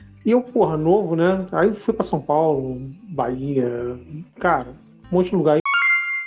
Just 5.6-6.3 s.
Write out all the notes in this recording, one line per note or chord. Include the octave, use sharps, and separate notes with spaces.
C#6
F6
C7